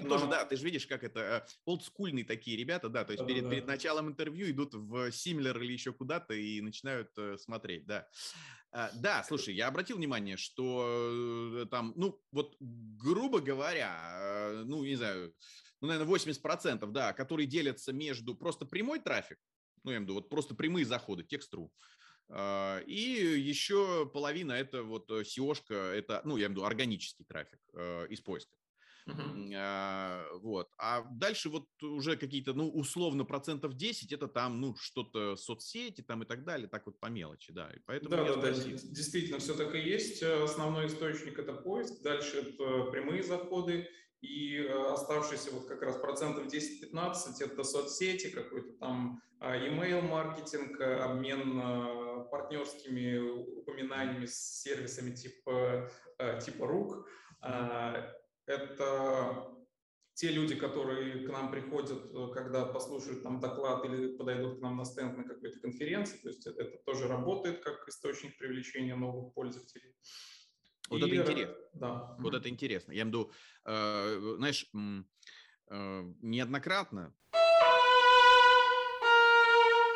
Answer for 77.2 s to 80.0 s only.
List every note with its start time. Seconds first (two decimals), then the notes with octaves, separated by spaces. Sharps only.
77.34 E5
77.62 B4
79.03 A#4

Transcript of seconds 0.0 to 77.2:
но... тоже, да, ты же видишь, как это э, олдскульные такие ребята, да, то есть да, перед, да. перед началом интервью идут в Симлер или еще куда-то и начинают э, смотреть, да. А, да, слушай, я обратил внимание, что э, там, ну, вот, грубо говоря, э, ну, не знаю, ну, наверное, 80%, да, которые делятся между просто прямой трафик, ну, я имею в виду, вот просто прямые заходы, текст.ру, и еще половина это вот SEO-шка, это, ну, я имею в виду органический трафик из поиска. Uh-huh. вот. А дальше вот уже какие-то, ну, условно, процентов 10, это там, ну, что-то соцсети там и так далее, так вот по мелочи, да. И поэтому да, да, да, действительно, все так и есть. Основной источник– это поиск, дальше это прямые заходы, и э, оставшиеся вот как раз процентов 10-15 это соцсети, какой-то там а, email маркетинг, обмен партнерскими упоминаниями с сервисами типа, э, типа рук. Mm-hmm это те люди, которые к нам приходят, э, когда послушают там доклад или подойдут к нам на стенд на какой-то конференции, то есть это, это тоже работает как источник привлечения новых пользователей. Вот И, это интересно. Да. Вот это интересно. Я имею в виду, э, знаешь, э, неоднократно